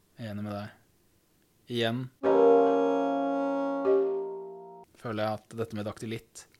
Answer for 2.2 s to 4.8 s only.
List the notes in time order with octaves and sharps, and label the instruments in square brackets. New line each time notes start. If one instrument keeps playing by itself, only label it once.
[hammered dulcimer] F3 A#3 E4 [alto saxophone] C#4 [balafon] G4 B4 D#5
[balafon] A#4
G4 D#5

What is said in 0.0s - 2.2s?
Enig med deg. Igjen